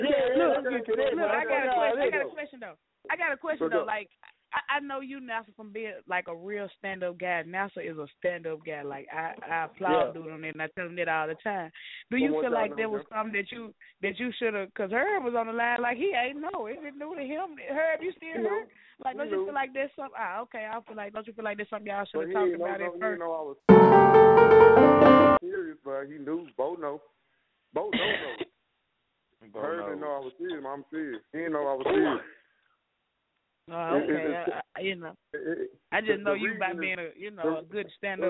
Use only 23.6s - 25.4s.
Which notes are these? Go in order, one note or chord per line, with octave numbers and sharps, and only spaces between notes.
F#1 F#2 F#3 A3 A4
G4
A4
A#4
A4
A#4
C4
D4
D4
C4
D4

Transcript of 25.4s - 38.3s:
serious, but he knew. Bo know. Bo know know. Bo Herb knows. didn't know I was serious. but I'm serious. He didn't know I was serious. Oh, It- it- okay. I, I, you know. It- it- I just know you by being a you know a good stand up